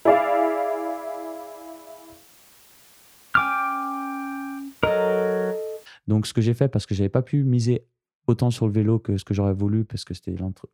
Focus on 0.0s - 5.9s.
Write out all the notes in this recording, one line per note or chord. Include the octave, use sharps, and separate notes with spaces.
E4 G#4 D5 E5 F5
C#4 G5 G#5 D6 F6
F#3 A4 A#4 D#5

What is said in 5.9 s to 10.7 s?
Donc, ce que j'ai fait, parce que j'avais pas pu miser autant sur le vélo que ce que j'aurais voulu parce que c'était